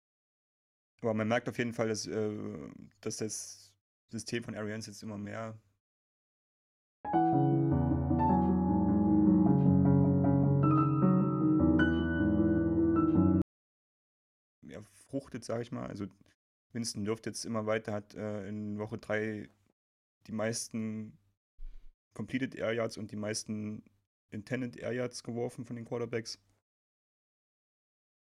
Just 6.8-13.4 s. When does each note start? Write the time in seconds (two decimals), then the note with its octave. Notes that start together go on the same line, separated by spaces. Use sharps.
7.05 G#5
7.13 E3 F#5
7.32 C#3
7.52 E3
7.71 E2
7.91 E2
8.10 E2
8.19 A5
8.29 F#3 G#5
8.48 F#3
8.68 G#2
8.88 G#2
9.07 D#3
9.26 F#3
9.46 C#3
9.65 F#2
9.85 C#3
10.04 C#3
10.24 C#3
10.43 C#3
10.63 D#3 E6
10.71 D#6
10.78 D#3 E6
11.02 F#3
11.21 F#3
11.41 D#3
11.59 E2
11.79 E3 F#6
11.99 E3
12.18 G#2
12.38 E3
12.57 G#2
12.77 E3
12.95 D#3 E6
13.15 F#2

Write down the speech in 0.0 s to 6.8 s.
Aber man merkt auf jeden Fall, dass, äh, dass das System von Arians jetzt immer mehr,